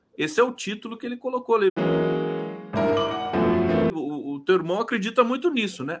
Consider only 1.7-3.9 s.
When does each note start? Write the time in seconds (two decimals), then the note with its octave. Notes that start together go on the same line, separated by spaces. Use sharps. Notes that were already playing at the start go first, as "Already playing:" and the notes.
1.76 E3 F#3 G#3 A#3 C#4
2.73 G#1 G2 E4 A#4
2.97 D6 F#7
3.11 F#5
3.33 F#2 B2 F3 A3
3.69 E3 A3 A#3 C4